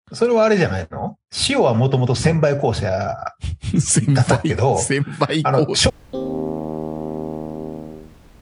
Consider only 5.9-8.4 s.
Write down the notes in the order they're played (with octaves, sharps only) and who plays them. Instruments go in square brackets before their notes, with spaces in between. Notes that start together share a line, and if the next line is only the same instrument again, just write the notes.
[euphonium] D#2 [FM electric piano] C4 G4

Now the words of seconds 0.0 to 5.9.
それはあれじゃないの？塩はもともと千倍校舎、先だったけど先輩あの、校舎。